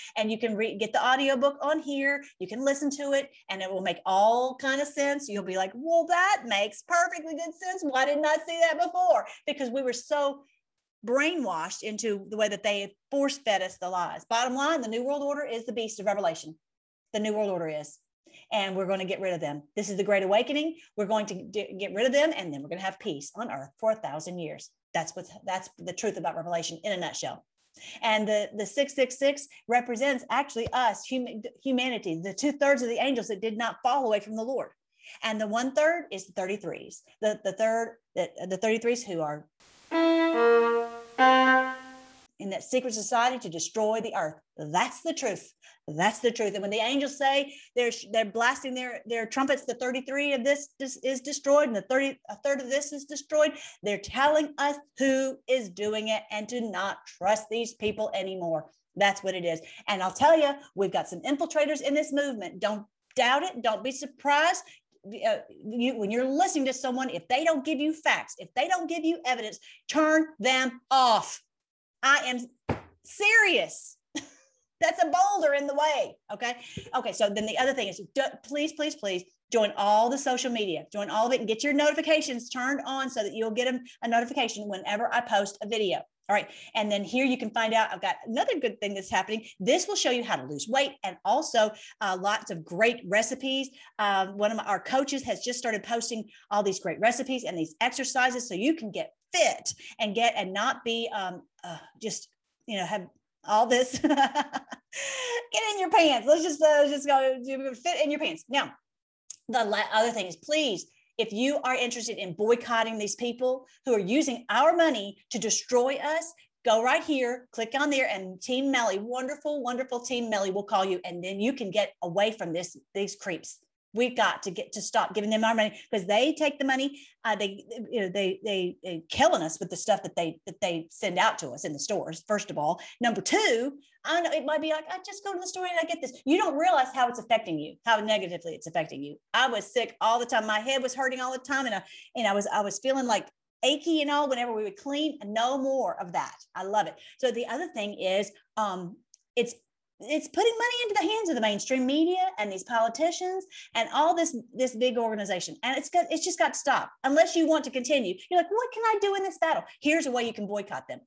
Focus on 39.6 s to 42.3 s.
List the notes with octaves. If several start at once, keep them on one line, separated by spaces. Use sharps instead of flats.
E4
A#3
C4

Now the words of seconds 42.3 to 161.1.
in that secret society to destroy the earth. That's the truth. That's the truth. And when the angels say they're they're blasting their their trumpets, the 33 of this, is destroyed and the 30 a third of this is destroyed, they're telling us who is doing it and to not trust these people anymore. That's what it is. And I'll tell you, we've got some infiltrators in this movement. Don't doubt it. Don't be surprised. Uh, you, when you're listening to someone, if they don't give you facts, if they don't give you evidence, turn them off I am serious. That's a boulder in the way. Okay. Okay. So then the other thing is please, please, please join all the social media, join all of it and get your notifications turned on so that you'll get a, a notification whenever I post a video. All right. And then here you can find out I've got another good thing that's happening. This will show you how to lose weight and also uh, lots of great recipes. Uh, one of my, our coaches has just started posting all these great recipes and these exercises so you can get fit and get and not be um, uh, just you know have all this. Get in your pants. Let's just uh, just go fit in your pants. Now the other thing is please if you are interested in boycotting these people who are using our money to destroy us go right here, click on there, and Team Melly, wonderful, wonderful Team Melly will call you, and then you can get away from this these creeps we've got to get to stop giving them our money because they take the money uh, they you know they, they they killing us with the stuff that they that they send out to us in the stores first of all. Number two i know it might be like i just go to the store and i get this. You don't realize how it's affecting you how negatively it's affecting you. I was sick all the time. My head was hurting all the time and i and i was i was feeling like achy and all whenever we would clean no more of that. I love it. So the other thing is um it's it's putting money into the hands of the mainstream media and these politicians and all this this big organization. And it's got it's just got to stop unless you want to continue. You're like what can i do in this battle? Here's a way you can boycott them.